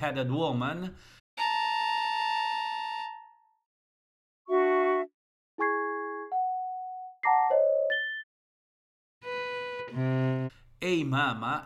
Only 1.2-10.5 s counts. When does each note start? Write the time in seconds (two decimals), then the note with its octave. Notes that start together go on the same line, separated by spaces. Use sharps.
1.37 A5 A#5
4.47 D4 F#4 E5 C#6
5.58 E4 G#4 G#5 C#6 G#6 C7
6.32 F#5
7.23 F#5 A5 A#5 D6 A#6 C7
7.50 C5 C#5 D#5
7.90 A6 G7
9.24 B4
9.92 C3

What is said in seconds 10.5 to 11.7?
Hey Mama